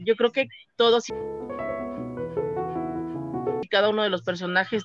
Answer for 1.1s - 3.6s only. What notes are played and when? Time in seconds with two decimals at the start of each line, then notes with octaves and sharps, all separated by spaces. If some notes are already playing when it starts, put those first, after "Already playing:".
Already playing: C#2 A4
1.20 C#2
1.40 B3
1.50 C#5
1.59 C#2 E5
1.69 C#5
1.79 B3
1.98 B2
2.17 E2 B4
2.37 C#3 A4
2.56 E2 F#4
2.75 B3 E4
2.95 E3 E4
3.14 C#3
3.33 B2 F#4
3.47 A4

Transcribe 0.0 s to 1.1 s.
yo creo que todos